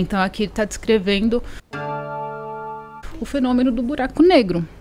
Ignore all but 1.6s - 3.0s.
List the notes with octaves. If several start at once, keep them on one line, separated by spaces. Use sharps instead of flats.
D3 A3 A5 D6 F6